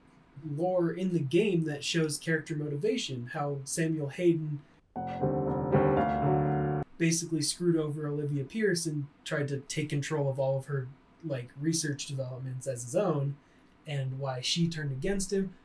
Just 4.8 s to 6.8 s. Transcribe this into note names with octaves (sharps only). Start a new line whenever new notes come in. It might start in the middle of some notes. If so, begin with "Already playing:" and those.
F1 F#5
D#2 D3 G3 C4
F1
D#2 D3 G3 C4
D2 F5
D3 F#3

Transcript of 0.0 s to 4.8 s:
lore in the game that shows character motivation. How Samuel Hayden